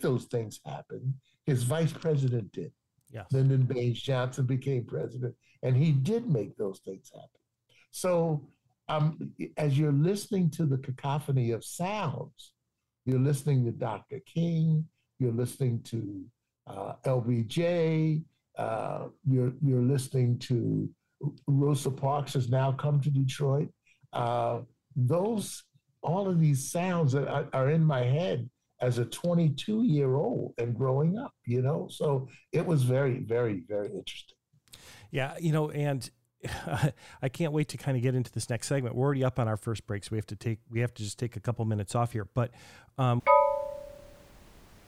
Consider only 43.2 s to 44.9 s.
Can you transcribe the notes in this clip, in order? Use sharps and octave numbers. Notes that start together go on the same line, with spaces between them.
C#5 D5 A5 B5 D#6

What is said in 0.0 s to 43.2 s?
those things happen, his vice president did. Yes. Lyndon Baines Johnson became president, and he did make those things happen. So, um, as you're listening to the cacophony of sounds, you're listening to Dr. King, you're listening to uh, LBJ, uh, you're you're listening to Rosa Parks has now come to Detroit. Uh, those all of these sounds that are, are in my head as a 22 year old and growing up, you know. So it was very, very, very interesting. Yeah, you know, and I can't wait to kind of get into this next segment. We're already up on our first break, so we have to take we have to just take a couple minutes off here. But um,